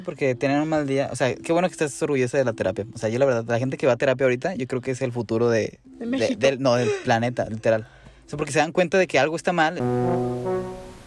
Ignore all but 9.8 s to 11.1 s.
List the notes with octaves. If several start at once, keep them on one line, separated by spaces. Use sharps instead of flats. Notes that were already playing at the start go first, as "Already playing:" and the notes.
Already playing: B2
F3
F#3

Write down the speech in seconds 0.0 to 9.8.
porque tener un mal día, o sea, qué bueno que estás orgullosa de la terapia. O sea, yo la verdad, la gente que va a terapia ahorita, yo creo que es el futuro de, De de- del, no, del planeta, literal. O sea, porque se dan cuenta de que algo está mal,